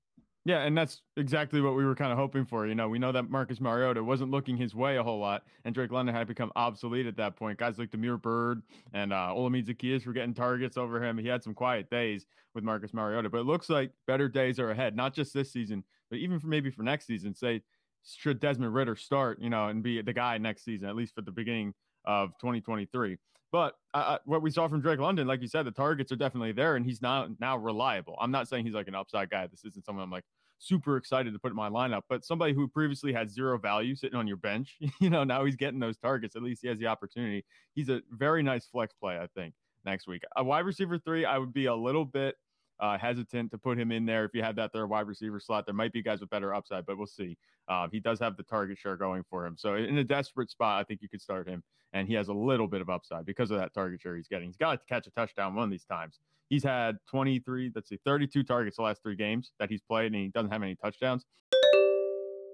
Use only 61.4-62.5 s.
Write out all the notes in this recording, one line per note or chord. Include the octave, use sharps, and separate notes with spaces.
C5
D5
G4